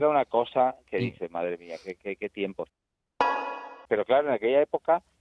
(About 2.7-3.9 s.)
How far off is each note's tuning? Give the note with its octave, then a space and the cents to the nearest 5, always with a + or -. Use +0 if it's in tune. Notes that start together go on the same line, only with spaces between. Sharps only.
C#4 +0 B5 -20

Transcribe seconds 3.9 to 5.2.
Pero claro, en aquella época,